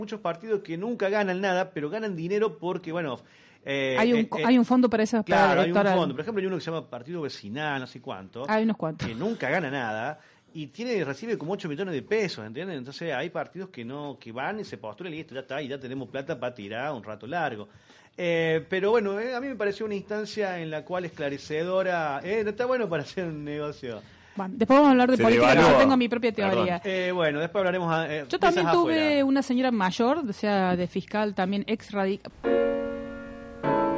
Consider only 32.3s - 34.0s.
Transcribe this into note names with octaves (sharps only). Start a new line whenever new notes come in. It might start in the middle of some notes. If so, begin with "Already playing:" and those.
A#3 C#4 F4 A#4
D#3 G#3 C#4 E4 A4